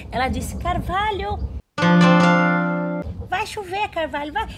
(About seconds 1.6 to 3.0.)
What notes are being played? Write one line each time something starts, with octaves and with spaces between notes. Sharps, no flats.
F3 D4
C4 D4 D5
D4 F5